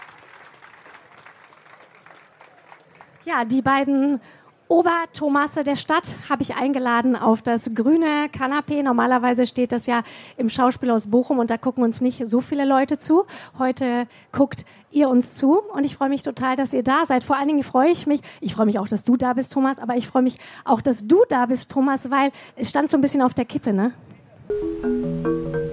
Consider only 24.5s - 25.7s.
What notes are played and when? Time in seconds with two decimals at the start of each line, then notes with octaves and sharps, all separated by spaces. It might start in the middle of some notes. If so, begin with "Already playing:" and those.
Already playing: G#4
24.62 E4
24.83 B3 G#4
25.03 E3
25.25 E4 A#4
25.46 D#3
25.54 A#4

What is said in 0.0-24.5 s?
Ja, die beiden Oberthomasse der Stadt habe ich eingeladen auf das grüne Kanapee. Normalerweise steht das ja im Schauspielhaus Bochum und da gucken uns nicht so viele Leute zu. Heute guckt ihr uns zu und ich freue mich total, dass ihr da seid. Vor allen Dingen freue ich mich, ich freue mich auch, dass du da bist, Thomas, aber ich freue mich auch, dass du da bist, Thomas, weil es stand so ein bisschen auf der Kippe, ne?